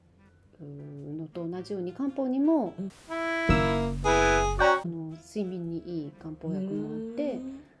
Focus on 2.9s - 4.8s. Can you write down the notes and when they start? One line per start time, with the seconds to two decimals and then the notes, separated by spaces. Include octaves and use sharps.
3.10 E4
3.49 F#1 F#2 D#3 A#3 E6
4.05 B3 E4 G#4
4.59 C#4 F#4 D5 G5 A#5